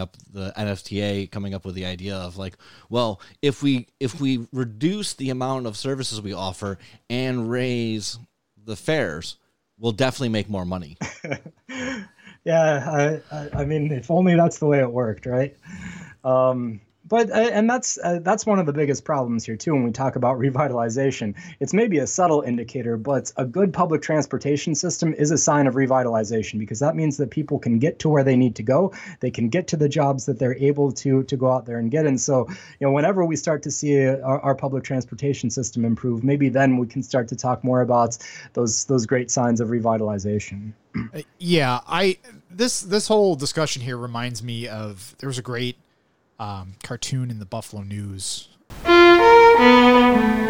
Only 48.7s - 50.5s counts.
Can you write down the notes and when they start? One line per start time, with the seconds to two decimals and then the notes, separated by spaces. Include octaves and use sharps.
48.87 F4
49.22 A#4
49.57 B3
50.12 A3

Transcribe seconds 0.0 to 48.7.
up the NFTA coming up with the idea of like well if we if we reduce the amount of services we offer and raise the fares we'll definitely make more money. Yeah I, I, I mean if only that's the way it worked right? Um but uh, and that's uh, that's one of the biggest problems here too when we talk about revitalization. It's maybe a subtle indicator but a good public transportation system is a sign of revitalization because that means that people can get to where they need to go. They can get to the jobs that they're able to to go out there and get and so you know whenever we start to see our, our public transportation system improve maybe then we can start to talk more about those those great signs of revitalization. Uh, yeah i this this whole discussion here reminds me of there was a great um, cartoon in the Buffalo News.